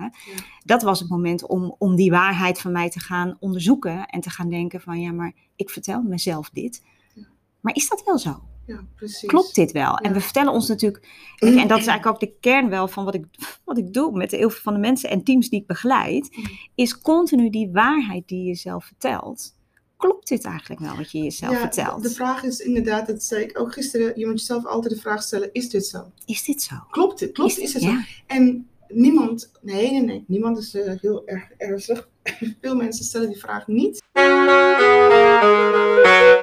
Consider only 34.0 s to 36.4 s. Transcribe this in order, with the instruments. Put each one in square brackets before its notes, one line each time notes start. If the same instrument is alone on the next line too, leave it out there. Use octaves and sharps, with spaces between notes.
[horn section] C#4 [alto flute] F#4
[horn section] C#4
[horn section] B3 [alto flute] G#4
[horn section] A#3
[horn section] G#3 [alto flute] G#4
[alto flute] A#4
[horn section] G#3 [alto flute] A#4
[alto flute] A#4
B4
[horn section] F#3 [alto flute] A#4
[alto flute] B4